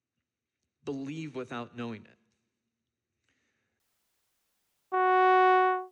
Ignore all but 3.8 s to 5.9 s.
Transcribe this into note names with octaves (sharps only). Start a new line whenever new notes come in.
F#4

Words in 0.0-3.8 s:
believe without knowing it.